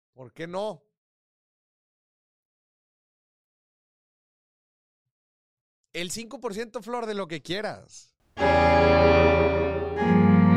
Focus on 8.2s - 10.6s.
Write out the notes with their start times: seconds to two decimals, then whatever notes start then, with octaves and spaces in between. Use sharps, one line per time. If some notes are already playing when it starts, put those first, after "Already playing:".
8.39 E2 C#3 G3 G#4
9.97 G2 F3 A#3 G#4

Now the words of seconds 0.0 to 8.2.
¿Por qué no? El 5% flor de lo que quieras.